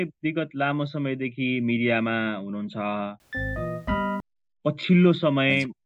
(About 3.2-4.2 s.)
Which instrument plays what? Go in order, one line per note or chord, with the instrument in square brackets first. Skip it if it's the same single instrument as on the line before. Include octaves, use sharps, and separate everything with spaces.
[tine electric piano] G#1 C4 A6
A#2 E3 D#5
[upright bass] G3 B3 [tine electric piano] D#5 B5 F6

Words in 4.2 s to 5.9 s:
पछिल्लो समय